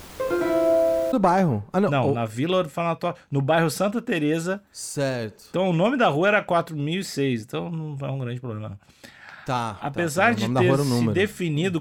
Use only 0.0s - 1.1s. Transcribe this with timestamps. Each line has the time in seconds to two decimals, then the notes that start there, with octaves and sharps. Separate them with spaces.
0.20 C5
0.30 F4
0.41 E4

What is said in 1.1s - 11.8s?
do bairro. Ah, não. Não, o- na Vila Orfanatrófio, no bairro Santa Teresa. Certo. Então o nome da rua era 4006, então não é um grande problema. Tá. Apesar tá, tá, o de ter se número. definido